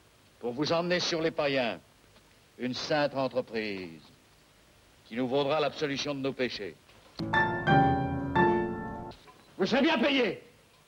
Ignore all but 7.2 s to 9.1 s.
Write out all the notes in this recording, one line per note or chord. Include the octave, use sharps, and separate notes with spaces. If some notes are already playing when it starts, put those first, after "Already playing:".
Already playing: A1 A2 E3
A5 A6
F1 E2 C#3 G3 G5 G6
A#1 A#2 A3 A5 A6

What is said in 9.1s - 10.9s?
Vous serez bien payé